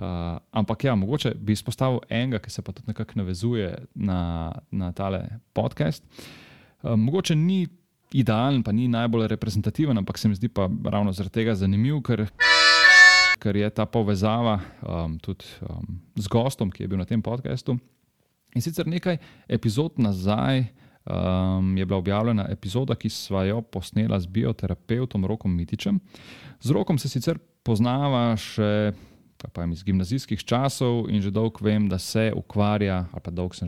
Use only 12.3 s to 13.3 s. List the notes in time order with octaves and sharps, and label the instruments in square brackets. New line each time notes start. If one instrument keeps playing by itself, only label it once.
[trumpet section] B3 E4 B4 D5 [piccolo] A6
[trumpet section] F#4 C#5 F#5 [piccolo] A6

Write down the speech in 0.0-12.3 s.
ampak ja, mogoče bi izpostavil enega, ki se pa tudi nekako navezuje na, na tale podcast. Um, mogoče ni idealen, pa ni najbolj reprezentativen, ampak se mi zdi pa ravno zaradi tega zanimiv, ker,